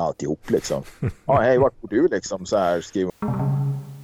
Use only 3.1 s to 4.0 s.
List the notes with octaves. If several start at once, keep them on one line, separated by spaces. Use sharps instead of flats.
G#3
C3
G3
C#3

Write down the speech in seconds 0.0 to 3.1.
alltihop liksom. Ja, hej, vart bor du liksom? Så här skriver